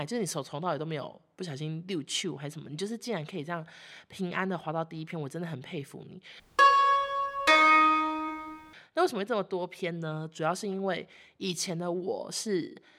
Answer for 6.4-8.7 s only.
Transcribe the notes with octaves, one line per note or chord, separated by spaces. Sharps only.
C#5
D#4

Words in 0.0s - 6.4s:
就是你手从到尾都没有不小心溜去还是什么，你就是竟然可以这样平安的滑到第一篇，我真的很佩服你。